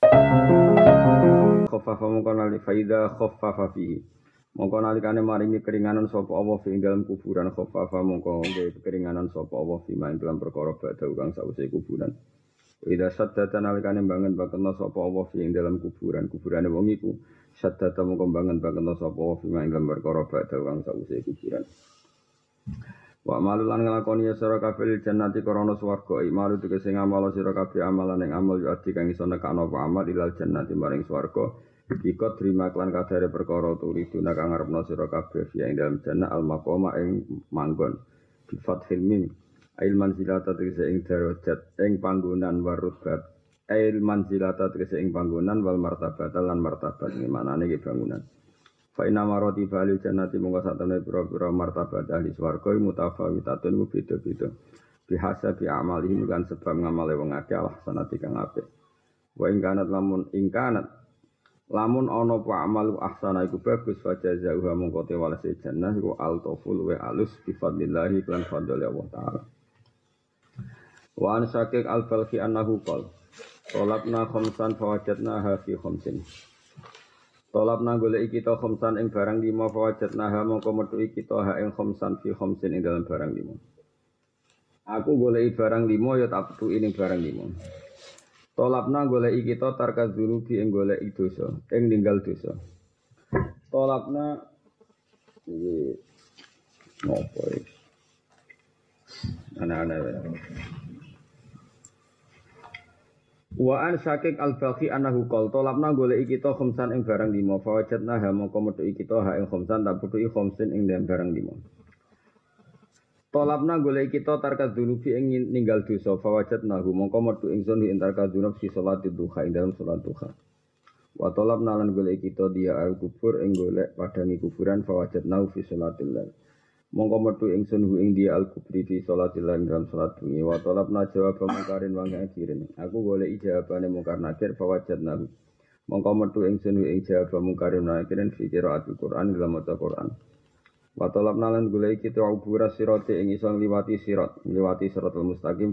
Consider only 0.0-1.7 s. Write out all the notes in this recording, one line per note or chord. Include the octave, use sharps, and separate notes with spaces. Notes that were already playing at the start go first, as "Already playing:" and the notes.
D#5
C#2 E5
C3
F3
G#3
E5
C#2 D#5
C3
F3
G#3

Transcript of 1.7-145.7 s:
khaffafa mongko nali fa idza khaffafa fihi Mongko nalikane maringi keringanan sapa Allah fi dalam kuburan khaffafa mongko nggih keringanan sapa Allah fi ing dalam perkara badha kang sause kuburan. Ida saddata nalikane bangen bakena sapa Allah fi dalam kuburan kuburane wong iku saddata mongko bangen bakena sapa Allah fi ing dalam perkara badha kang sause kuburan. Wa malu lan nglakoni ya sira kabeh jannati krana swarga. Imalu tegese ngamal sira kabeh amalan ing amal yo adi kang iso nekakno apa amal ilal jannati maring swarga. Bikot terima klan kadare perkara turi duna kang ngarepno sira kabeh ya ing dalam jannah al maqama ing manggon. Bi fathil mim ail manzilata tegese ing darajat ing panggonan warutbat. Ail manzilata tegese ing panggonan wal martabat lan martabat iki manane iki bangunan Fa inna marati balil jannati mongko satene pira-pira martabat ahli swarga mutafawitatun ku beda-beda. Bihasa bi amalihim kan sebab ngamale wong akeh Allah sanati kang apik. Wa ing kanat lamun ing kanat lamun ana apa amal ahsana iku bagus fa jazaa'uha mongko te walase jannah iku altoful wa alus bi fadlillahi lan fadli Allah taala. Wa an syakik al balhi annahu qol Tolapna khamsan fawajatna ha fi khamsin Tolapna golek kita khamsan ing barang lima fawajatna ha mongko metuki kita ha ing khamsan fi khamsin ing dalam barang lima Aku golek barang lima ya tak petuki ning barang lima Tolapna golek kita tarka dzunubi ing golek dosa, ing ninggal dosa. Tolapna iki nopo iki? Anak-anak. Wa an syakik al baqi anahu qol tolapna golek kita khamsan ing barang lima fawajatna ha mongko metuki kita ha ing khamsan tak putuki khamsin ing dalam barang lima. Tolapna golek kita tarka dzunubi ing ninggal dosa fawajatna hu mongko metu ingsun ing tarka dzunub fi salat duha ing dalam salat duha. Wa tolapna lan golek kita dia al kubur ing golek padangi kuburan fawajatna fi salatil lail. Mongko metu ingsun hu ing dia al kubri fi salatil lail dalam salat bengi wa tolapna jawab mungkarin wa nakirin. Aku golek jawabane mungkar nakir fawajatna hu. Mongko metu ingsun hu ing jawab mungkarin wa nakirin fi qiraatul Qur'an dalam maca Qur'an. Wa talab nalan golek kita ubura sirate ing iso ngliwati sirat, ngliwati siratal mustaqim